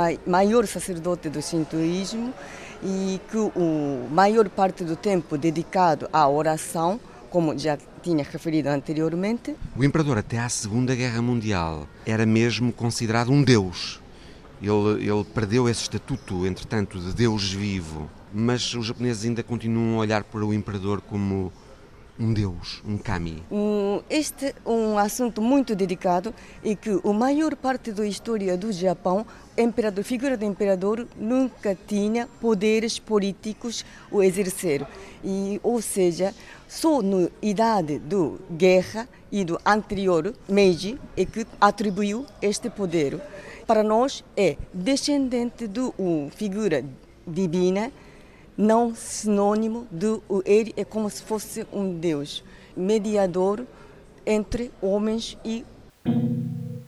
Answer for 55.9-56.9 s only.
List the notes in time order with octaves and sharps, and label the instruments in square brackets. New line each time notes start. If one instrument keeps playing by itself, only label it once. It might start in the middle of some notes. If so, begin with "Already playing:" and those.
[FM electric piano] A2 C3 E3 A#3 B3